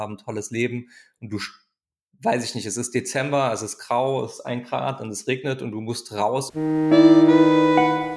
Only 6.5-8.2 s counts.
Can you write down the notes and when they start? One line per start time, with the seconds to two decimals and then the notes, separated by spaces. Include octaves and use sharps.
6.56 D#3
6.92 E4 D5
7.28 B4
7.77 F#5